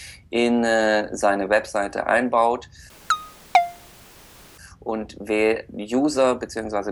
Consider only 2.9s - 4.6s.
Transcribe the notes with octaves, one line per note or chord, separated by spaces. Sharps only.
D#6
F5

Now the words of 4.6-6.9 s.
und wer User bzw.